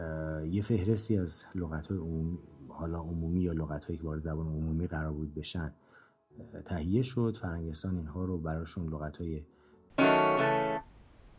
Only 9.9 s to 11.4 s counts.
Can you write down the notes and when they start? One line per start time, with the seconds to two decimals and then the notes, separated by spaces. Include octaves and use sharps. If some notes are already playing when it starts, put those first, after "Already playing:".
9.98 D#3 F#3 A3 C#4
10.37 C#3 E3 A3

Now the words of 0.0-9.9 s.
یه فهرستی از لغت های عمومی حالا عمومی یا لغت هایی که وارد زبان عمومی قرار بود بشن تهیه شد. فرنگستان اینها رو براشون لغت های